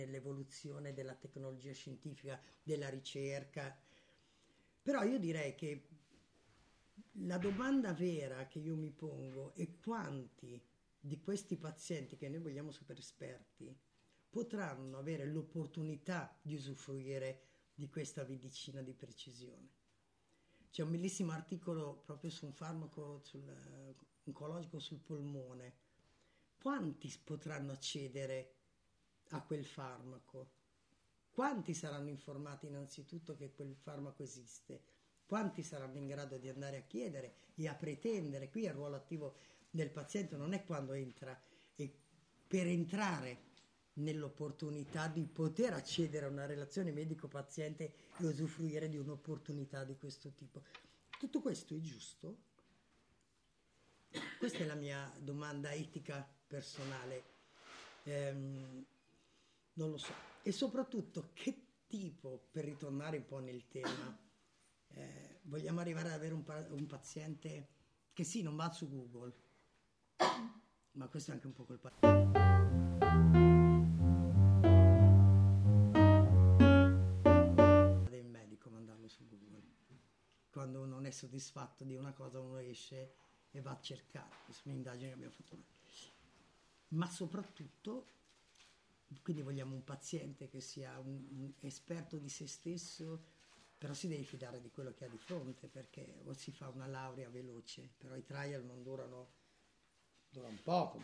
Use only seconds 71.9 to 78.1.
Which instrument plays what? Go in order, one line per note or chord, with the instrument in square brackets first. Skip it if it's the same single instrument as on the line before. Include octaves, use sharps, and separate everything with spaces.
[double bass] G2 [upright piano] D4
[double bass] F#2 [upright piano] G4
[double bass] F2
[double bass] E2 [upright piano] G4
[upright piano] F4
[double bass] F2
G2
[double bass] F#2 [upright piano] E4
[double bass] G2
G#2
[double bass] G2 [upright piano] D#4
[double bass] F#2
[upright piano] C#4
[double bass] F2 [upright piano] D4
[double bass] F#2 [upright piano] D4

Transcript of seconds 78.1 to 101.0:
del medico mandarlo su Google. Quando non è soddisfatto di una cosa uno esce e va a cercare. Questa è che abbiamo fatto noi. Ma soprattutto, quindi vogliamo un paziente che sia un, un esperto di se stesso, però si deve fidare di quello che ha di fronte perché o si fa una laurea veloce, però i trial non durano durano poco,